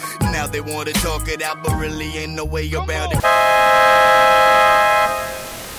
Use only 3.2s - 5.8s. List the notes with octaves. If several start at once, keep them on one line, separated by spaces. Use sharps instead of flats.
C5 D#5 E5 G#5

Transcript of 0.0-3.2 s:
Now they wanna talk it out, but really ain't no way about it.